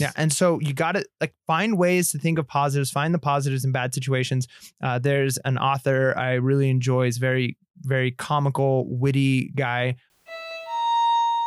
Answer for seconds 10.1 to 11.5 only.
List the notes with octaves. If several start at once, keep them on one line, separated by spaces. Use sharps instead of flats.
E5
A#5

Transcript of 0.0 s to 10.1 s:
Yeah, and so you got to like find ways to think of positives, find the positives in bad situations. Uh, there's an author I really enjoy. is very very comical, witty guy.